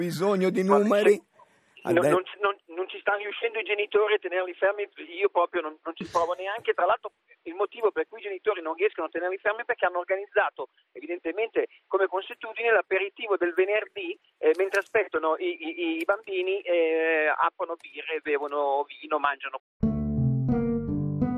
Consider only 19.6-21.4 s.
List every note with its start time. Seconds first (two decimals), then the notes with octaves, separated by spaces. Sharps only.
19.83 D2 A3
20.17 C3
20.48 B3
20.52 G1 A#3
20.88 G2 D3
21.21 B3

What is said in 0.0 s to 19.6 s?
bisogno di numeri. Ha Non, non- non- non ci stanno riuscendo i genitori a tenerli fermi, io proprio non, non ci provo neanche. Tra l'altro, il motivo per cui i genitori non riescono a tenerli fermi è perché hanno organizzato, evidentemente, come consuetudine, l'aperitivo del venerdì, eh, mentre aspettano i, i- i bambini, eh, aprono birre, bevono vino, mangiano